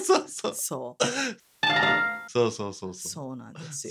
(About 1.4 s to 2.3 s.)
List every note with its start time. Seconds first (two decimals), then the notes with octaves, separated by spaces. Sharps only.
1.63 A5
1.70 F5
1.76 A#5
1.83 F5